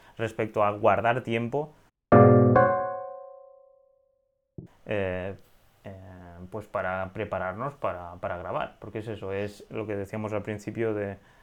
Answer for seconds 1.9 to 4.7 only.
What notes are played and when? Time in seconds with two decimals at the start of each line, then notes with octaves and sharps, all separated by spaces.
2.12 G#2 B2 D5 F5
2.56 C5 C#5 F#5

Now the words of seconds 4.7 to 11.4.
eh, eh, pues para prepararnos para, grabar, porque es eso, es lo que decíamos al principio de,